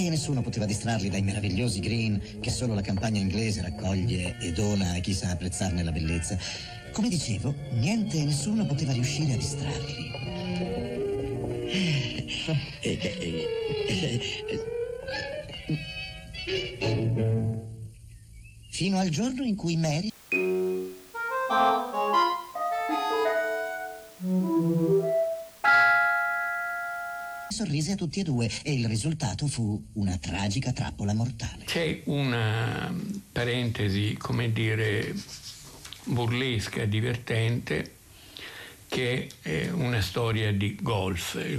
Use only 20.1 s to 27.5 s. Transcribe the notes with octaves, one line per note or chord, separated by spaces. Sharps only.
F#2 D#7
A#4
C5
A3 A#3 C4 G5 D6
B3
G#3 C#5
F4 B5 C6
D#5 F5
A4
D#4 G#4 F#5 A5
A4 B5
E5 F#5
F#3
E4
E3
E3
G4
E5
F5 G#5 E6 F6 G#6 B6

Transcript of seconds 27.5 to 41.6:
sorrise a tutti e due e il risultato fu una tragica trappola mortale. C'è una parentesi, come dire, burlesca, divertente, che è una storia di golf, il